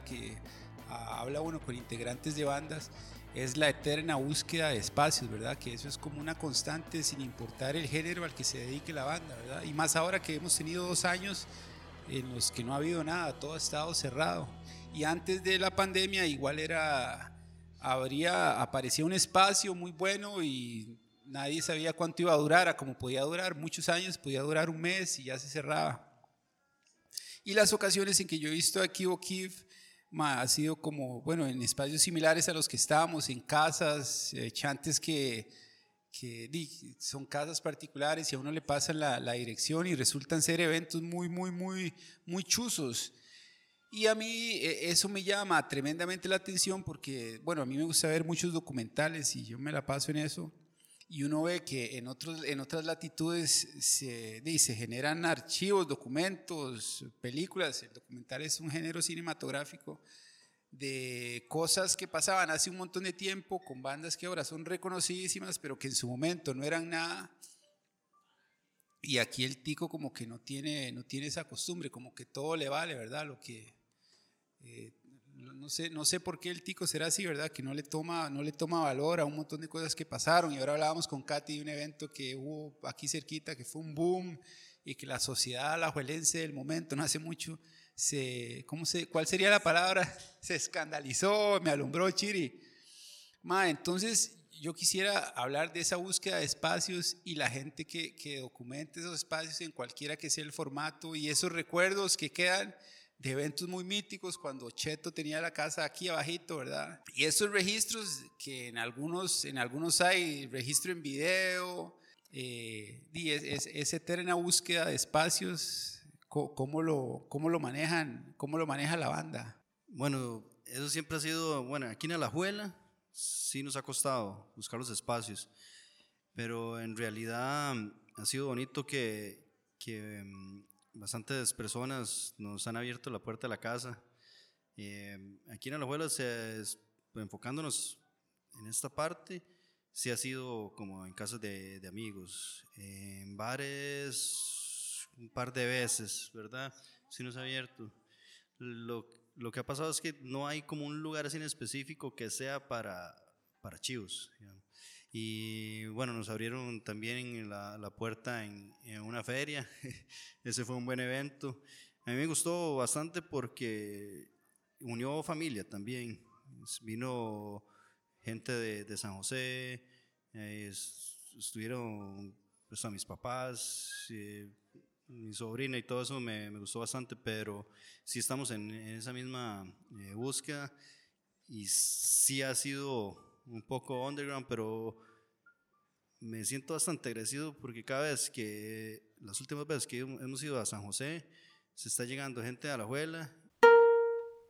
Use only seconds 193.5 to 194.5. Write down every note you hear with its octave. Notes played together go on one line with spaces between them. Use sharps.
A#4